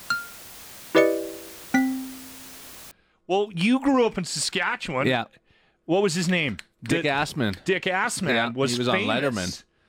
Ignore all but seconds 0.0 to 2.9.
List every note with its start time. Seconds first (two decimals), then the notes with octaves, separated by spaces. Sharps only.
0.10 F6
0.95 E4 G4 B4 D5 D#5 C#7
1.74 C4 B6